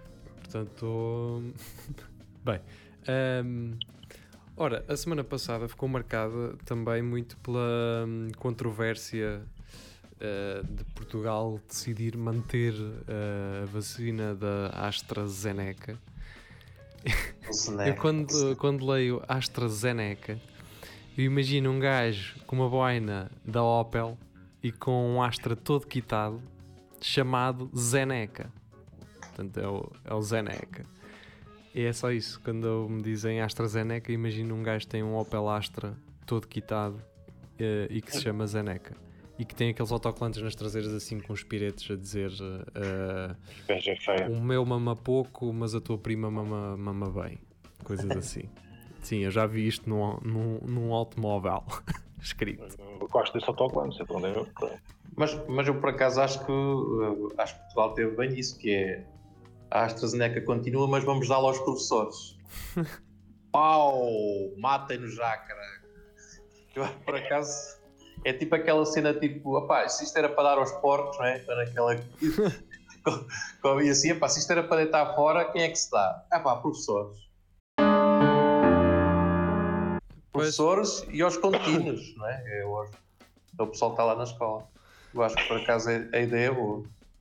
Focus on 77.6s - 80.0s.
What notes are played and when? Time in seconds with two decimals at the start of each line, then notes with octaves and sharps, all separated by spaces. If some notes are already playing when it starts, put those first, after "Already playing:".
77.78 G#3 D4
78.20 D3 D4
78.63 F2 D4
79.05 F3
79.48 G#3